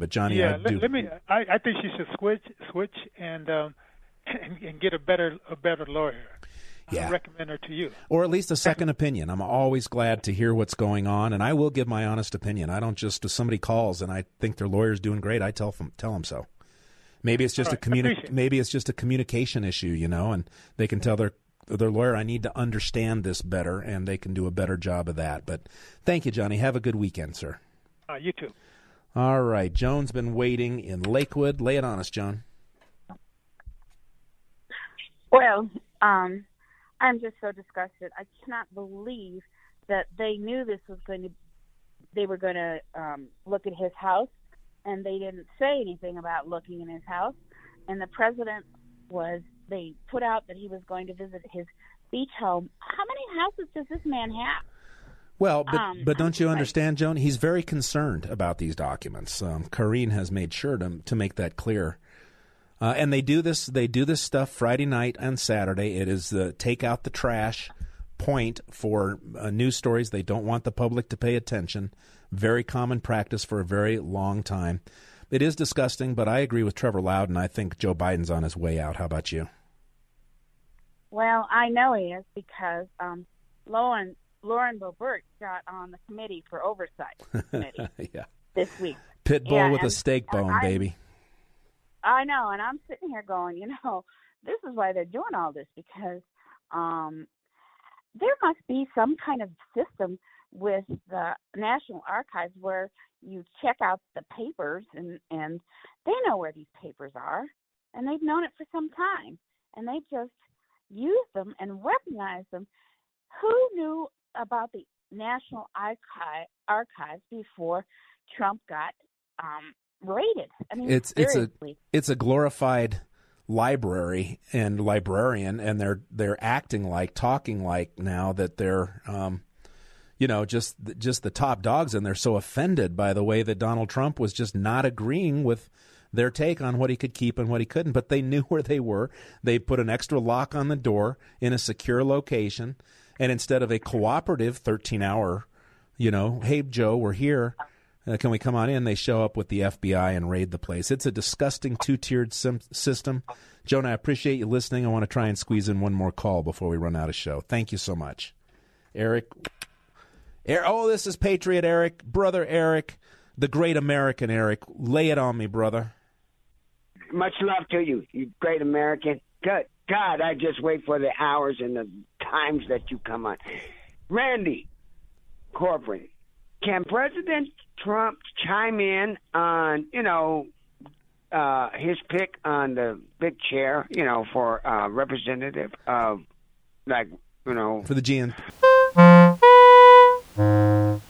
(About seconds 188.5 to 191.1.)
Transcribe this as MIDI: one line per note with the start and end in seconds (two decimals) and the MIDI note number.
188.63 188.84 72
188.98 189.28 53
189.43 190.14 71
190.38 190.93 44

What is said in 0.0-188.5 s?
But Johnny, yeah, I let, do. let me. I, I think she should switch, switch, and um, and, and get a better a better lawyer yeah. recommend her to you. Or at least a second opinion. I'm always glad to hear what's going on, and I will give my honest opinion. I don't just if somebody calls and I think their lawyer's doing great, I tell them tell them so. Maybe it's just right, a communi- maybe it's just a communication issue, you know, and they can tell their their lawyer I need to understand this better, and they can do a better job of that. But thank you, Johnny. Have a good weekend, sir. Uh, you too. All right, Joan's been waiting in Lakewood. Lay it on us, Joan. Well, um, I'm just so disgusted. I cannot believe that they knew this was going to, they were going to um, look at his house, and they didn't say anything about looking in his house. And the president was, they put out that he was going to visit his beach home. How many houses does this man have? Well, but Um, but don't you understand, Joan? He's very concerned about these documents. Um, Karine has made sure to to make that clear. Uh, and they do this. They do this stuff Friday night and Saturday. It is the take out the trash point for uh, news stories. They don't want the public to pay attention. Very common practice for a very long time. It is disgusting, but I agree with Trevor Loudon. I think Joe Biden's on his way out. How about you? Well, I know he is because um, Lauren Lauren Boebert got on the committee for oversight committee yeah, this week. pit bull Yeah, with a steak bone, I- baby. I know, and I'm sitting here going, you know, this is why they're doing all this because um, there must be some kind of system with the National Archives where you check out the papers and and they know where these papers are and they've known it for some time and they just use them and recognize them. Who knew about the National Archive Archives before Trump got um, raided? I mean, It's it's a it's a glorified library and librarian, and they're they're acting like, talking like now that they're, um, you know, just just the top dogs, and they're so offended by the way that Donald Trump was just not agreeing with their take on what he could keep and what he couldn't. But they knew where they were. They put an extra lock on the door in a secure location, and instead of a cooperative thirteen hour, you know, hey Joe, we're here. Uh, can we come on in? They show up with the FBI and raid the place. It's a disgusting two tiered sim- system. Jonah, I appreciate you listening. I want to try and squeeze in one more call before we run out of show. Thank you so much. Eric. Er- oh, this is Patriot Eric, brother Eric, the great American Eric. Lay it on me, brother. Much love to you, you great American. Good God, I just wait for the hours and the times that you come on. Randy Corbin, can President Trump chime in on, you know, uh, his pick on the big chair, you know, for uh, representative of, like, you know, For the, GN-